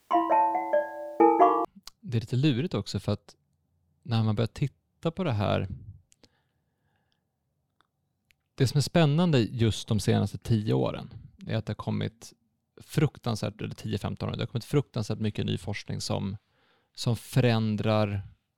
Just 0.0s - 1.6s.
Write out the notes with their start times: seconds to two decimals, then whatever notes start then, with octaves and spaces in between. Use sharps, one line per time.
0.11 E4 F5 B5 C6
0.30 C#5 E5 A5
0.55 F#5
0.73 D5
1.20 E4 A4 A#4 G#5 A5
1.39 D#4 F#4 F5 B5 C#6 D6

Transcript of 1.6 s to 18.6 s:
det är lite lurigt också för att när man börjar titta på det här det som är spännande just de senaste tio åren är att det har kommit fruktansvärt, eller 10-15 år, det har kommit fruktansvärt mycket ny forskning som, som förändrar,